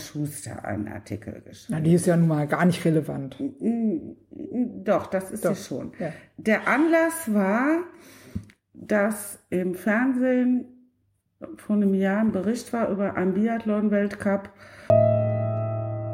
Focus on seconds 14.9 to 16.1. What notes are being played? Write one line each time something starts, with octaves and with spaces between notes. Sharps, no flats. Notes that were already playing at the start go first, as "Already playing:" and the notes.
Already playing: A2 D#5 E5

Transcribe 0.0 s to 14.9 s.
Schuster einen Artikel geschrieben. Na, die ist ja nun mal gar nicht relevant. Doch, das ist Doch. sie schon. Ja. Der Anlass war, dass im Fernsehen vor einem Jahr ein Bericht war über einen Biathlon-Weltcup